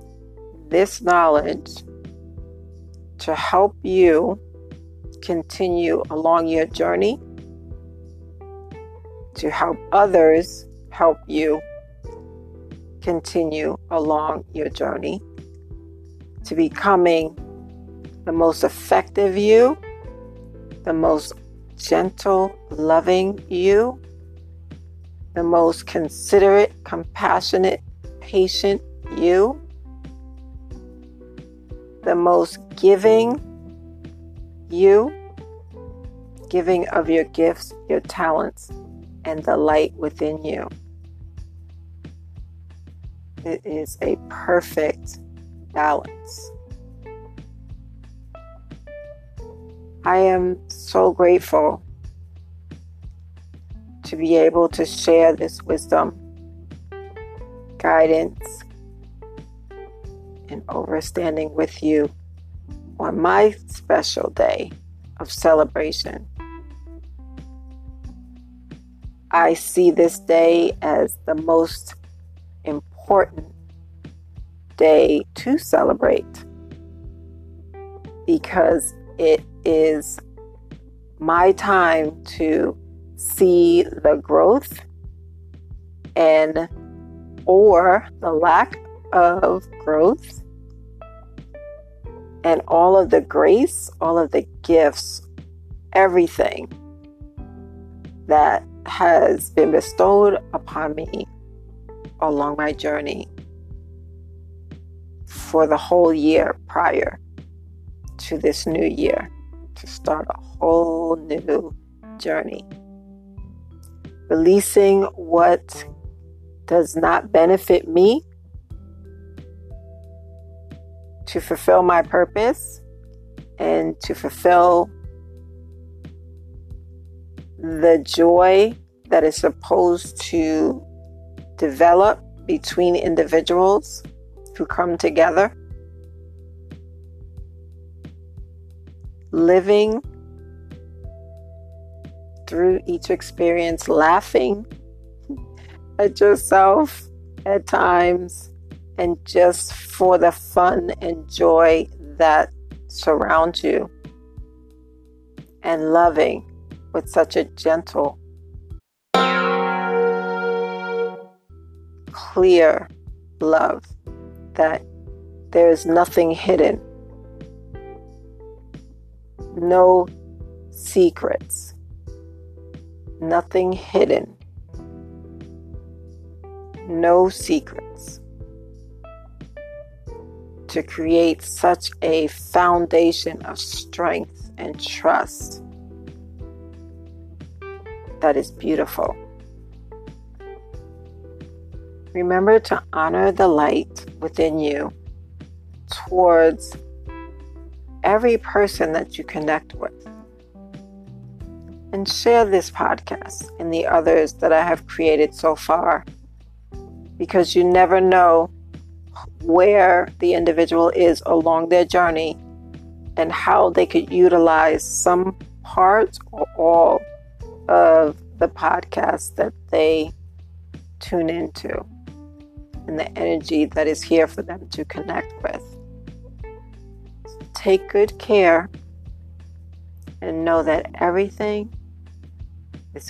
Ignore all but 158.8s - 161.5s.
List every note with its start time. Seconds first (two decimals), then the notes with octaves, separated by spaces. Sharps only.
159.14 F#3 C4 A#4